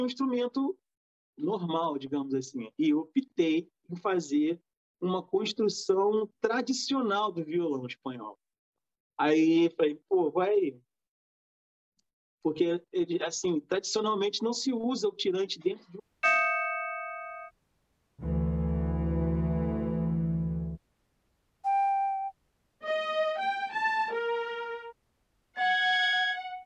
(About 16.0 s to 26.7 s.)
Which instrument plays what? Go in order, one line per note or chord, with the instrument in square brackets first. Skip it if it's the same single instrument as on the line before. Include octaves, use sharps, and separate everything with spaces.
[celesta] E5 F5 D#6 G6 C#7 E7
[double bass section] D2 E3
[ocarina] G5
[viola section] D#5
G5
A5
A#4
[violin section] F#5 [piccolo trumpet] G#6